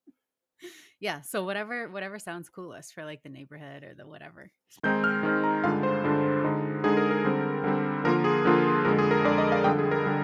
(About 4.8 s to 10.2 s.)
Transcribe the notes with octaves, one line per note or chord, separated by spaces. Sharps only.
D#3 G#3 C4 D#4 G6
F6
D#3 G#3 C4 D#4
A#5
G2 D3 G#3 D4 F4 F5
C5
G2 D3 G#3 D4 F4
D3 G#3 D#4
D3 G#3 D#4 G#4
A#4
A#4
D3 G3 C4
D3 G3 C4
D3 F3 A#3 F4 A#4
G#4
D3 F3 A#3 F4
F2 D3 G#3 A#4
G#4
A#4
F2 D3 G#3 D5
D#5
F5
F2 D3 G3 G5
G#4
A#4
D3 G3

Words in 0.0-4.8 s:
Yeah, so whatever whatever sounds coolest for like the neighborhood or the whatever. It's